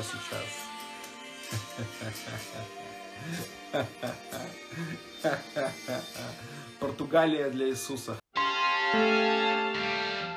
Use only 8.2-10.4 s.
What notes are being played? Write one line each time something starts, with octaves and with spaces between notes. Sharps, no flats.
C#4 G4 F5 A5 C6
A3
D#2 G3